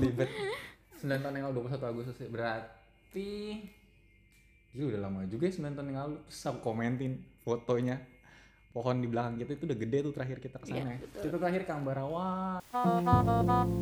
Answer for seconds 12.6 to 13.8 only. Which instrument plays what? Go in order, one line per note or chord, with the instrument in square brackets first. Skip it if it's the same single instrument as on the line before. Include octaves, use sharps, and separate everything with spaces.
[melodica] B3
[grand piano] F3 [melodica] A#3
[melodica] B3
[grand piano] A1
[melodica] A#3
[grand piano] F3
[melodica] B3